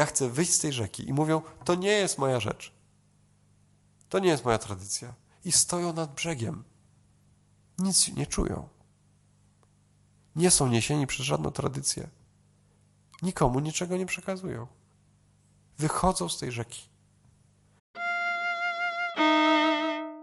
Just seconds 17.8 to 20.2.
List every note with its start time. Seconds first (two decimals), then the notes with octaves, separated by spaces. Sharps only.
17.97 F5
19.17 D#4 E5